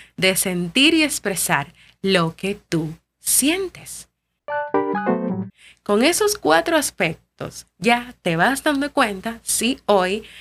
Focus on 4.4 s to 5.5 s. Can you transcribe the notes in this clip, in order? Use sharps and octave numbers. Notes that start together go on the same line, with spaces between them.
D5 A5 F#6
D4 G4 A#4 B5
G3 G#5 D#6 F#6
F#3 A3 B3 F#4 C5
A2 F#3 G3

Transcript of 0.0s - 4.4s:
de sentir y expresar lo que tú sientes.